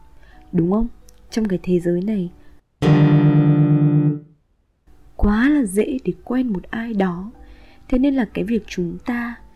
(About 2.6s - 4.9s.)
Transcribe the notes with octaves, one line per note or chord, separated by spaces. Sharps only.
D3 D#3 F3 G3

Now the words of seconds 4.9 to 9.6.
quá là dễ để quen một ai đó. Thế nên là cái việc chúng ta,